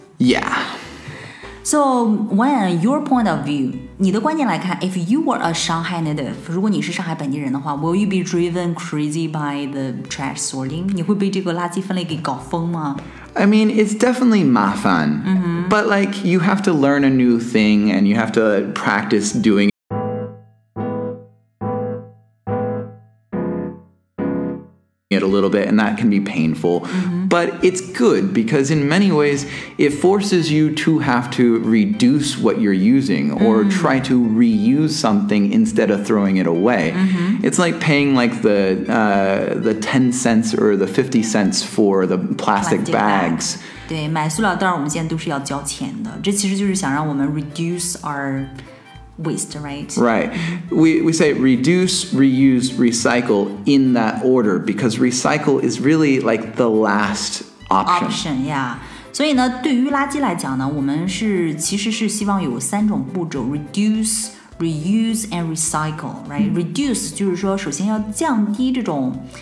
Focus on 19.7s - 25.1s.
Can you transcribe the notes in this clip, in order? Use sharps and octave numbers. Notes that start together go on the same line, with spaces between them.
A2 E3 G#3 B3
A2 E3 G#3 B3
A2 E3 G#3 B3
A2 E3 G#3 B3
F#2 C#3 F3 G#3 B3
F#2 C#3 F3 G#3 B3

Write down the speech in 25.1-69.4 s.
it a little bit, and that can be painful. But it's good because, in many ways, it forces you to have to reduce what you're using or try to reuse something instead of throwing it away. It's like paying like the uh, the ten cents or the fifty cents for the plastic, Plastic bags. 对，买塑料袋儿我们现在都是要交钱的，这其实就是想让我们 reduce our waste，right？Right. We, we say reduce, reuse, recycle in that order because recycle is really like the last option. option yeah。所以呢，对于垃圾来讲呢，我们是其实是希望有三种步骤：reduce、reuse and recycle。Right？reduce 就是说，首先要降低这种